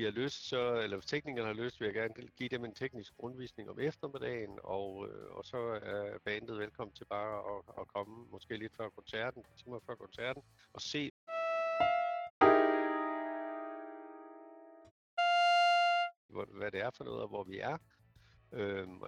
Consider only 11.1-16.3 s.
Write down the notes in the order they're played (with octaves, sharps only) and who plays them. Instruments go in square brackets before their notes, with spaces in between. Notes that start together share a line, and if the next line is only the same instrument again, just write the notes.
[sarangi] E5
[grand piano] F5
[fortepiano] D#4 E4 G4 G#4 A#4
[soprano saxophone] F5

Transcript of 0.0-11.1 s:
I har lyst, så, eller hvis teknikerne har lyst, vil jeg gerne give dem en teknisk rundvisning om eftermiddagen, og, øh, og så er bandet velkommen til bare at, at komme, måske lidt før koncerten, timer før koncerten, og se,